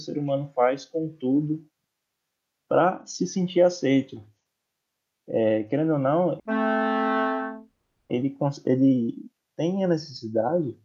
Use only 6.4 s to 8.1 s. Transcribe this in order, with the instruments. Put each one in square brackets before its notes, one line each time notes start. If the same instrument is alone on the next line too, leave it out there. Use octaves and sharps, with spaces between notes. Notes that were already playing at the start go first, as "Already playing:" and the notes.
[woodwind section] A3 C4